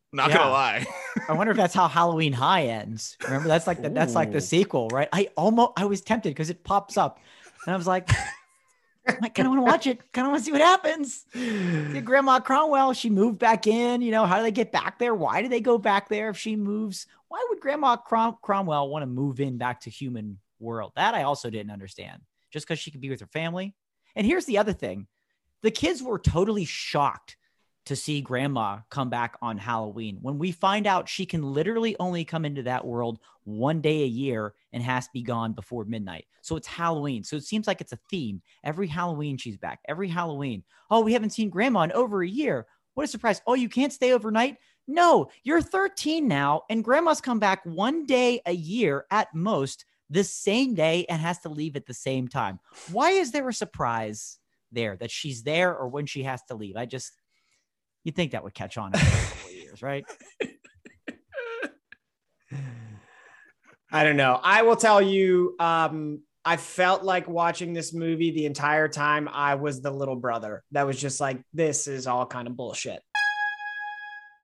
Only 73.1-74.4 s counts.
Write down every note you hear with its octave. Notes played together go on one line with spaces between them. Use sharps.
G#5 G#6